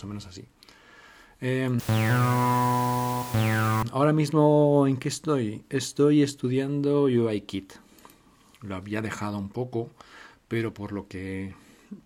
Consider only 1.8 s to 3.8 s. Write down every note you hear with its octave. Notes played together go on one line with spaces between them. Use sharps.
A2
B2
A2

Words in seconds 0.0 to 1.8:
o menos así. Eh,